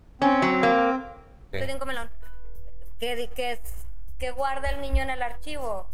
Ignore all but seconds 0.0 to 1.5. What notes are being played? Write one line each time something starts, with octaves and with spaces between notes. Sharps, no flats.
C4 C#4
F#3
A#3